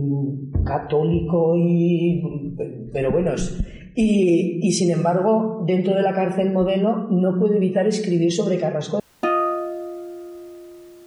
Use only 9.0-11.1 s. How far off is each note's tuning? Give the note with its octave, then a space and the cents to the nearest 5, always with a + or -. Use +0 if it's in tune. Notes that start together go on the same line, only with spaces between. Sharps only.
F4 +0 D#5 +0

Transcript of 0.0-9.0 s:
católico y, pero bueno, y, y sin embargo, dentro de la cárcel modelo no puede evitar escribir sobre Carrasco